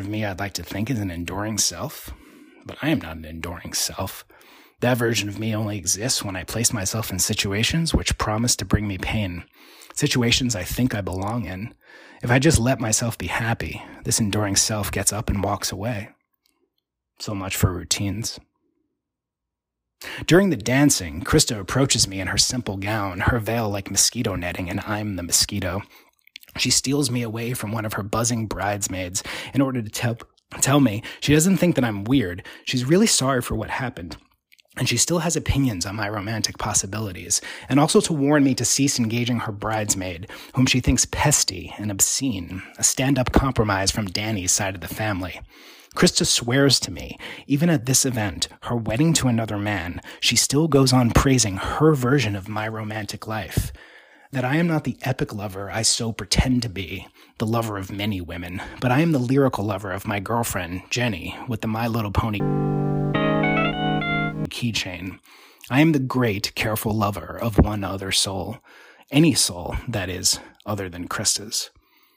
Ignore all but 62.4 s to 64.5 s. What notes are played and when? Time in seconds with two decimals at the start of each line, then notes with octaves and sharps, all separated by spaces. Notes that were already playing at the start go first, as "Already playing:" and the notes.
Already playing: D3 G3 B3 D5
63.14 D#3 G#3 C#4 D#5
63.43 F#5
63.57 E5
63.65 F5
63.73 F#5
64.01 F5